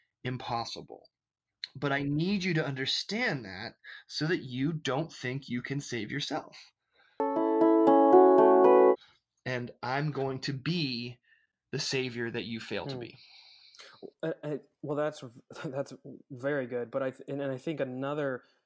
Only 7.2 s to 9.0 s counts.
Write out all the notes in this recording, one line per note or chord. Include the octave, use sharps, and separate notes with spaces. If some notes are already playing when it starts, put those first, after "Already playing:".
Already playing: C#4 A4
E4
E4
C#4
F#4
A3
B4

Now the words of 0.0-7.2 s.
impossible. But I need you to understand that so that you don't think you can save yourself.